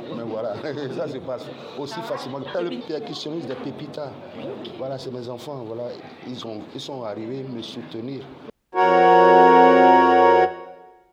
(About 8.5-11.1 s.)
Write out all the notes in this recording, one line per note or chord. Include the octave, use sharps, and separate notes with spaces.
F2 F#4 A#4 C#5